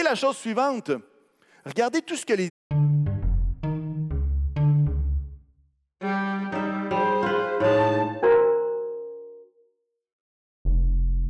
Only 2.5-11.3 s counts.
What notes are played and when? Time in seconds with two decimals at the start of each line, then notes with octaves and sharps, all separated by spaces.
2.71 D3
3.06 G2
3.23 F1
3.63 D#3
4.11 C#2
4.56 D3
4.87 C#2
6.01 G3 G4
6.52 G3 D#4 E5
6.91 G3 G#4 C5
7.23 F4 B4
7.60 A2 G#3 D#4 A5
8.23 D4 F#4 A#4 C5 A#5 C6
10.65 F1